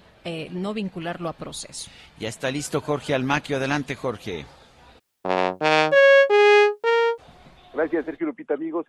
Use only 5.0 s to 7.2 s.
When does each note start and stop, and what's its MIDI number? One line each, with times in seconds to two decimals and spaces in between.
5.25 5.48 42
5.61 5.86 51
5.92 6.22 73
6.30 6.68 68
6.84 7.10 70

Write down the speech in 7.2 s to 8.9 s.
Gracias, Sergio Lupita, amigos.